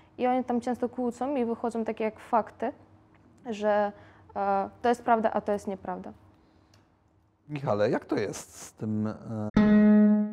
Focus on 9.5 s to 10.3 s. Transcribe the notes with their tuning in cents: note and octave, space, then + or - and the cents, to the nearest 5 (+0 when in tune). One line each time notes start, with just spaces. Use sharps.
G#3 +25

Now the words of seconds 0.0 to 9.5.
I oni tam często kłócą i wychodzą takie jak fakty, że e, to jest prawda, a to jest nieprawda. Michale, jak to jest z, tym, e,